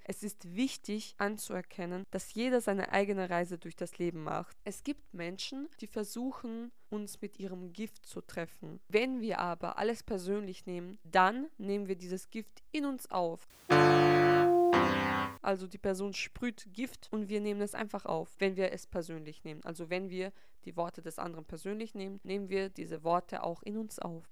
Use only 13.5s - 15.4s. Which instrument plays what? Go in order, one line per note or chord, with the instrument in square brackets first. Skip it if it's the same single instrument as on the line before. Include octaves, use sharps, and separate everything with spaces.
[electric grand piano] G1 D3 [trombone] F4
[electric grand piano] E2 G2 C4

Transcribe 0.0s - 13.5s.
Es ist wichtig anzuerkennen, dass jeder seine eigene Reise durch das Leben macht. Es gibt Menschen, die versuchen, uns mit ihrem Gift zu treffen. Wenn wir aber alles persönlich nehmen, dann nehmen wir dieses Gift in uns auf.